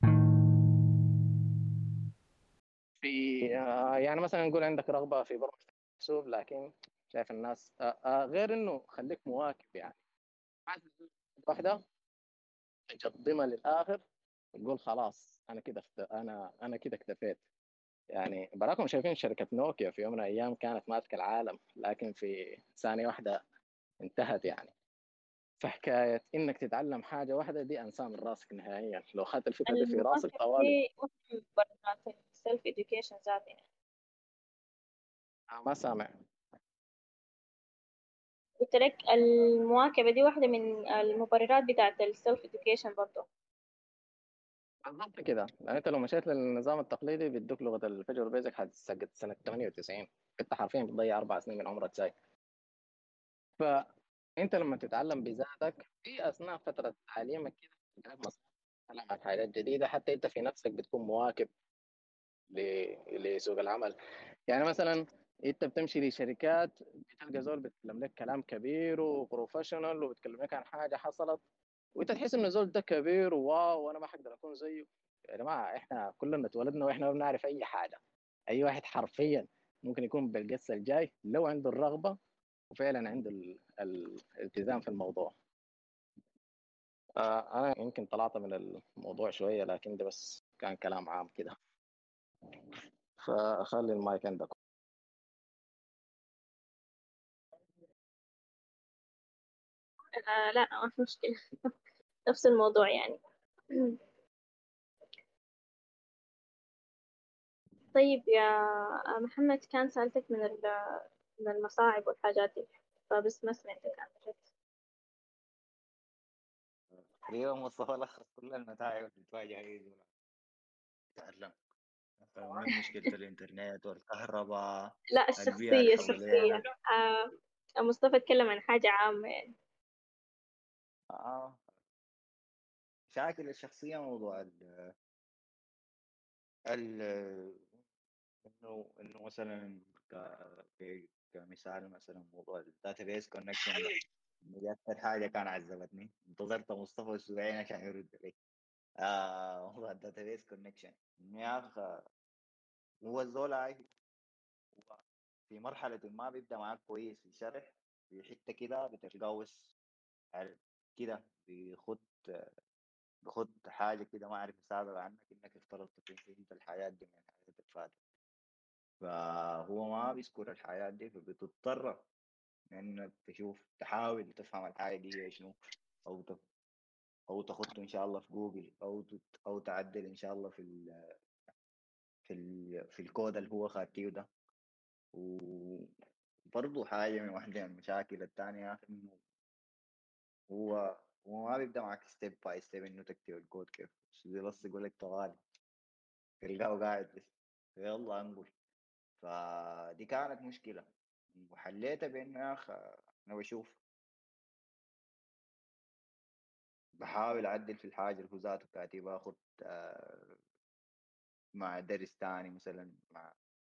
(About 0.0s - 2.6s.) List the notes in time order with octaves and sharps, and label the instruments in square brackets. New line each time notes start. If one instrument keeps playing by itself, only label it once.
[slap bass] A2 D#3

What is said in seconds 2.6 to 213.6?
في آه يعني مثلا نقول عندك رغبة في برمجه حاسوب لكن شايف الناس آه غير إنه خليك مواكب يعني. واحدة؟ تقدمها للآخر تقول خلاص أنا كده أنا أنا كده اكتفيت. يعني براكم شايفين شركة نوكيا في يوم من الأيام كانت ماسكة العالم لكن في ثانية واحدة انتهت يعني. فحكاية إنك تتعلم حاجة واحدة دي انسان من راسك نهائيا. لو اخذت الفكرة دي في راسك طوالي. self education ذاتي. ما سامع. قلت لك المواكبة دي واحدة من المبررات بتاعت ال self education برضه بالضبط كده. لأن انت لو مشيت للنظام التقليدي بيدوك لغة ال Visual Basic حتسجل سنة 98 انت حرفيا بتضيع أربع سنين من عمرك ساي فانت لما تتعلم بذاتك في أثناء فترة تعليمك كده حاجات جديدة حتى انت في نفسك بتكون مواكب لسوق العمل. يعني مثلا أنت بتمشي لشركات بتلقى زول بيتكلم لك كلام كبير وبروفيشنال وبيتكلم لك عن حاجة حصلت وأنت تحس انه زول ده كبير وواو وأنا ما حقدر أكون زيه. يا جماعة إحنا كلنا اتولدنا وإحنا ما بنعرف أي حاجة. أي واحد حرفيا ممكن يكون بالقصة الجاي لو عنده الرغبة وفعلا عنده الالتزام في الموضوع. آه أنا يمكن طلعت من الموضوع شوية لكن ده بس كان كلام عام كده. فخلي المايك عندك. آه لا ما في مشكلة. نفس الموضوع يعني. طيب يا محمد كان سألتك من من المصاعب والحاجات دي فبس ما سمعتك. عن تقريبا مصطفى لخص كل المتاعب اللي بتواجه اي تعلم. من مشكلة الإنترنت والكهرباء. لا الشخصية الشخصية. آه مصطفى اتكلم عن حاجة عامة يعني. آه. مشاكل الشخصية موضوع ال ال إنه إنه مثلا ك- كمثال مثلا موضوع ال database connection دي أكثر حاجة كان عذبتني. انتظرت مصطفى أسبوعين عشان يرد علي آه موضوع ال database connection يا اخ هو الزول هاي في مرحلة ما بيبدأ معاك كويس في الشرح في حتة كده بتتقوس كده بيخد بخد حاجة كده ما أعرف أساعدك عنك إنك افترضت فهمت الحياة دي من الحاجات الفاتت فهو ما بيذكر الحياة دي فبتضطر إنك تشوف تحاول تفهم الحاجة دي شنو أو ت... أو تخط إن شاء الله في جوجل أو ت... أو تعدل إن شاء الله في ال... في ال... في الكود اللي هو خاتيه ده. وبرضه حاجة من واحدة من المشاكل التانية إنه هو هو ما بيبدأ معك step by step إنه تكتب الكود كيف بس يقول لك طوالي تلقاه قاعد بس. يلا أنقل. فدي كانت مشكلة. وحليتها بإنه يا أخ أنا بشوف. بحاول أعدل في الحاجة اللي هو ذاته أخد مع درس تاني مثلا مع